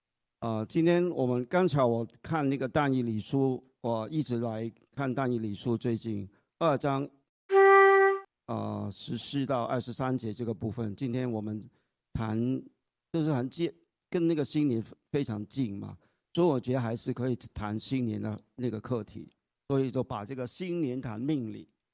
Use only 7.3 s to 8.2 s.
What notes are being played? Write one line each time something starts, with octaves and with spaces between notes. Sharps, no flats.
G4